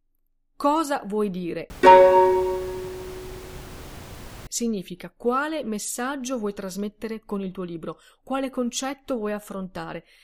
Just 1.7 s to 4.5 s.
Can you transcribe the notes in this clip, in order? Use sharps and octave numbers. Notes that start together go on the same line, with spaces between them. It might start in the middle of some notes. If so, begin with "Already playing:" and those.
F#4 C#5 A#5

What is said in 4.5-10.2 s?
Significa quale messaggio vuoi trasmettere con il tuo libro, quale concetto vuoi affrontare.